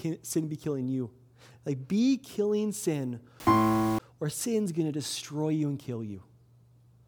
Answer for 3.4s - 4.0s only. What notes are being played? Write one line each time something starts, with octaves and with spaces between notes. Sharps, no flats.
A2 C6